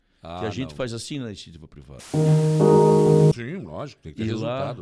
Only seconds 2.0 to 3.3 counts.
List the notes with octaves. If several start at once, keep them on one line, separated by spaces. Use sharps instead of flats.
D#3
G#3 D#4 F#4 A#4
D#3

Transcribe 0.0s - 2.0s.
Ah, que a gente não. faz assim na iniciativa privada.